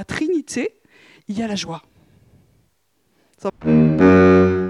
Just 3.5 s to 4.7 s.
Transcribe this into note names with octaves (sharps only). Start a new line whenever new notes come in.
D#2
F#2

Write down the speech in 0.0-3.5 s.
Trinité, il y a la joie. Ça